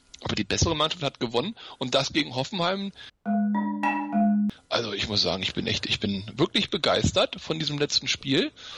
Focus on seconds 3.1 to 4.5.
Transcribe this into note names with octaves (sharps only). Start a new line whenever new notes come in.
G#3
D4
D4 G#5
G#3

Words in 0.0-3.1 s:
aber die bessere Mannschaft hat gewonnen und das gegen Hoffenheim.